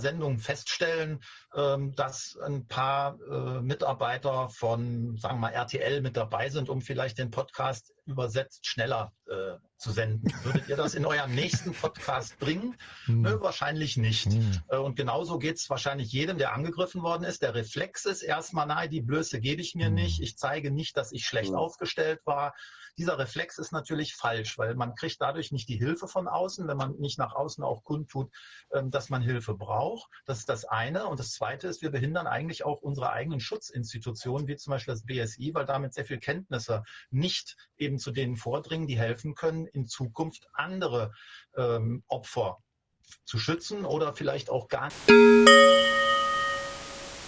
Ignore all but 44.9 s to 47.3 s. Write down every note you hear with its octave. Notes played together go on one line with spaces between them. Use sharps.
A#3 G#4
C#5 D#6 A#6 F#7 G7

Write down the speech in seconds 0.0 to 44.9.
Sendung feststellen, ähm, dass ein paar äh, Mitarbeiter von, sagen wir mal, RTL mit dabei sind, um vielleicht den Podcast übersetzt schneller äh, zu senden. Würdet ihr das in eurem nächsten Podcast bringen? Hm. Nö, wahrscheinlich nicht. Hm. Äh, und genauso geht's wahrscheinlich jedem, der angegriffen worden ist. Der Reflex ist erstmal, nein, die Blöße gebe ich mir hm. nicht. Ich zeige nicht, dass ich schlecht aufgestellt war. Dieser Reflex ist natürlich falsch, weil man kriegt dadurch nicht die Hilfe von außen, wenn man nicht nach außen auch kundtut, ähm, dass man Hilfe braucht. Das ist das eine. Und das zweite ist, wir behindern eigentlich auch unsere eigenen Schutzinstitutionen, wie zum Beispiel das BSI, weil damit sehr viel Kenntnisse nicht eben zu denen vordringen, die helfen können, in Zukunft andere ähm, Opfer zu schützen oder vielleicht auch gar